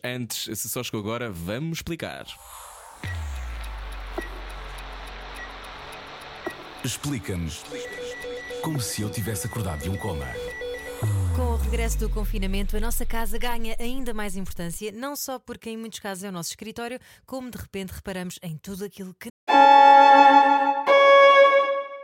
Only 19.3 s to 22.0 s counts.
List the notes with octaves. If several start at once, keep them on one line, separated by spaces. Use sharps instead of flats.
C#4 A5
C#5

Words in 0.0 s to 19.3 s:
Antes, se só chegou agora, vamos explicar. Explica-nos como se eu tivesse acordado de um coma. Com o regresso do confinamento, a nossa casa ganha ainda mais importância, não só porque em muitos casos é o nosso escritório, como de repente reparamos em tudo aquilo que